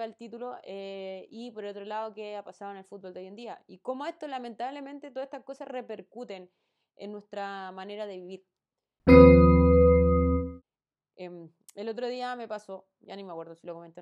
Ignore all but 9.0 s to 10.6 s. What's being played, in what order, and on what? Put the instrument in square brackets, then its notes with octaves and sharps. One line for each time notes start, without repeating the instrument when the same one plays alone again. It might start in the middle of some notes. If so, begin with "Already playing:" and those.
[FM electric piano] D#2 F3 C4 B4 D#6 C7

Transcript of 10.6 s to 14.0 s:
Eh, el otro día me pasó, ya ni me acuerdo si lo comenté